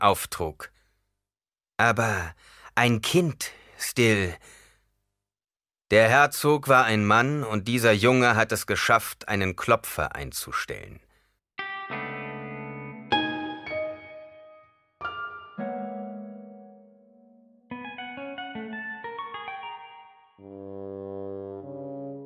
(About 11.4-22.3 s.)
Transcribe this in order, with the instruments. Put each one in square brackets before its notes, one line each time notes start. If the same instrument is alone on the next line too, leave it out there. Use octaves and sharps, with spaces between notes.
[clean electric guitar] G4
C#2 A3 B3 D4
[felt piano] D#4 [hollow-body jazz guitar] G#5
[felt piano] D#5 C#7
D6 F6
[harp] G#3 A#3 B3 C#5 E5 F#5
[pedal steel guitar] B3
G#5
F#5
C#4
F#5
A3
A5
A#4
C#6
G#4
G5
A#5
[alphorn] G2
C#3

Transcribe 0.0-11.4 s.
auftrug. Aber ein Kind, Still. Der Herzog war ein Mann und dieser Junge hat es geschafft, einen Klopfer einzustellen,